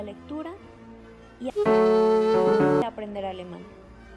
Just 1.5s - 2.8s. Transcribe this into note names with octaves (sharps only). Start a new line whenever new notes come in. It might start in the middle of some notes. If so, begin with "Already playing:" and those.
G#4
F#3 A3 A4
F#3
G#3
D3 F#3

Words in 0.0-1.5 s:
lectura y